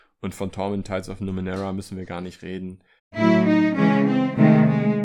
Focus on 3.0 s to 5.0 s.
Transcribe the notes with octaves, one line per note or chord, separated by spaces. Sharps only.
A2 F#3 E4
D#4
C#3 E3 G#3 C#4
C4
C3 D#3 G#3 A3
G#3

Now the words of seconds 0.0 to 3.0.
Und von Torment Tides of Numenera müssen wir gar nicht reden.